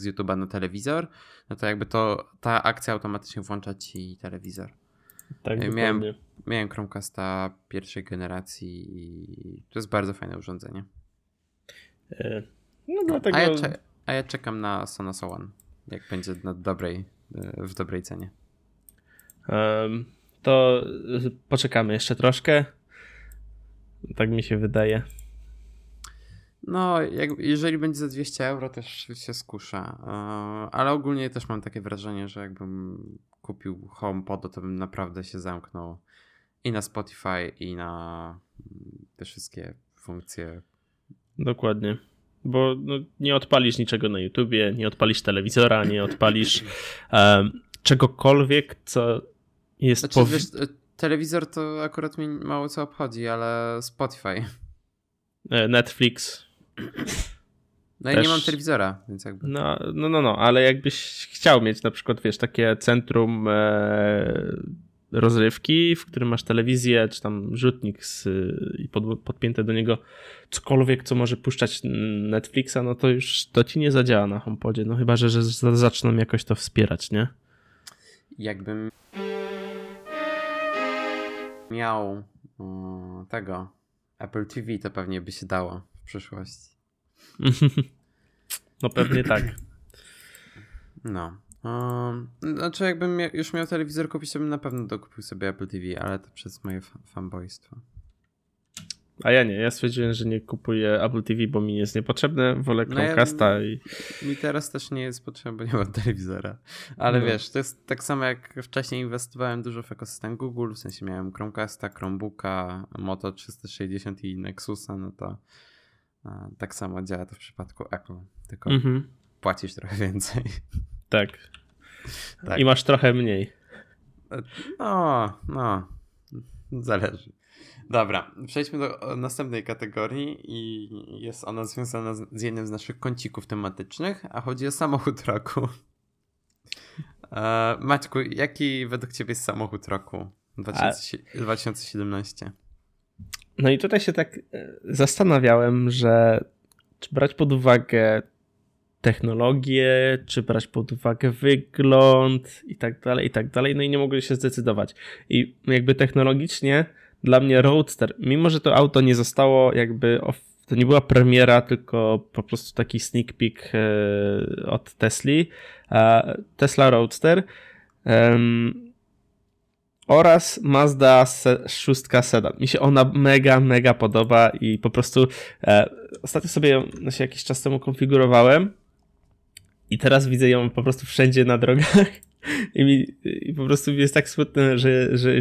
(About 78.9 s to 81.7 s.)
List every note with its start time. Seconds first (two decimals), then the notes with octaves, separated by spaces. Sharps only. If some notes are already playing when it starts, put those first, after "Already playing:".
79.14 G3 A4
80.10 D4 D#4 D#5
80.76 C4 D#4 G#4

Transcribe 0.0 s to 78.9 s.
z YouTube'a na telewizor, no to jakby to ta akcja automatycznie włącza ci telewizor. Tak, miałem, miałem Chromecasta pierwszej generacji i to jest bardzo fajne urządzenie. E, no dlatego... a, ja a ja czekam na Sonos One, jak będzie na dobrej, e, w dobrej cenie. Um, to poczekamy jeszcze troszkę. Tak mi się wydaje. No, jak, jeżeli będzie za 200 euro, też się skuszę. E, ale ogólnie też mam takie wrażenie, że jakbym kupił HomePod, to bym naprawdę się zamknął i na Spotify, i na te wszystkie funkcje. Dokładnie. Bo no, nie odpalisz niczego na YouTubie, nie odpalisz telewizora, nie odpalisz um, czegokolwiek, co jest. Znaczy, powi- wiesz, telewizor to akurat mi mało co obchodzi, ale Spotify. E, Netflix. No Też... i nie mam telewizora, więc jakby. No, no, no, no, ale jakbyś chciał mieć na przykład, wiesz, takie centrum e, rozrywki, w którym masz telewizję, czy tam rzutnik z, i pod, podpięte do niego cokolwiek, co może puszczać Netflixa, no to już to ci nie zadziała na HomePodzie, no chyba, że, że zaczną jakoś to wspierać, nie? Jakbym